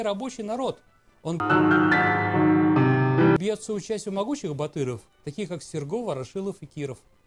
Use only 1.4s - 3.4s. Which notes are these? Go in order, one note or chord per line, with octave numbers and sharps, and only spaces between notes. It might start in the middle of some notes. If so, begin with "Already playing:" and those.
Already playing: G#2 D#6 F6
D#3 F#3 E6 F#6
F6 G6
G#2 A6 B6
D#3 F#3
C3
E3 G3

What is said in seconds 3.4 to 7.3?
бьется участью могучих батыров, таких как Сергова, Рашилов и Киров.